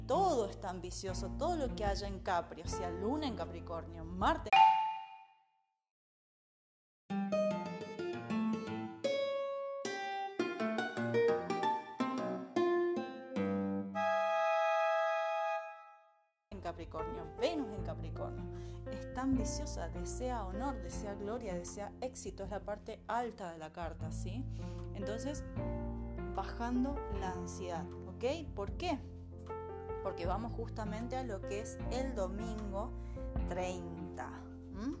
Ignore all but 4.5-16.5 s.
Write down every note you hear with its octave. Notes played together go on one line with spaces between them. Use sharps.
G5 A5
G3
D#5
F3
A4
A4
F4
A#2
A3
A4
A2
C#5
G4
F4
A3
F#5
A#2
A#4
F2
G4
A5
C4
B1
F4
C4
G2
E5 G#5 D#6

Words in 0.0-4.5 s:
Todo está ambicioso, todo lo que haya en Capri, o sea, Luna en Capricornio, Marte